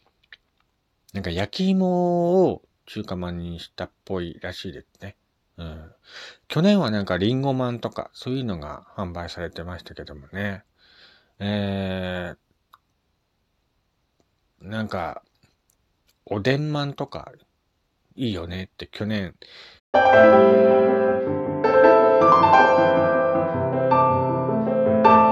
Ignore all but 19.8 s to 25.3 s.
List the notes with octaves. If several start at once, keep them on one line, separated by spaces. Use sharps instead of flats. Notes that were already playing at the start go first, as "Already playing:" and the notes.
C4 D5 G5
G5
A2 C5 E5
E4
G3 G4
C4
G3
C4
C4
D3
D3
C4 A4
C5
C4 E4 A4
C4
E3 D6
C6
E3 A5
G5 C6
C4
E3
E3
C4
E3
C3
C4
C3 A5 D6
C3
E3
A3
C4
A2
A3 A5 D6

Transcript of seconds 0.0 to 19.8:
なんか焼き芋を中華まんにしたっぽいらしいですね。うん。去年はなんかリンゴまんとかそういうのが販売されてましたけどもね。えー、なんか、おでんまんとかいいよねって去年